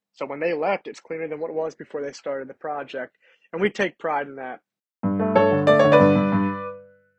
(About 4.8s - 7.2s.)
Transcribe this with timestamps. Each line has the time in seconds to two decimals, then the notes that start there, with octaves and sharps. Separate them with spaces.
5.03 G2
5.19 A3
5.35 G2 A4 C#5
5.51 D3
5.67 A3 D5
5.79 D3 C#5
5.92 B4 D5
6.00 G2
6.16 G2
6.32 G2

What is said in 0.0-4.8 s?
So when they left, it's cleaner than what it was before they started the project. And we take pride in that.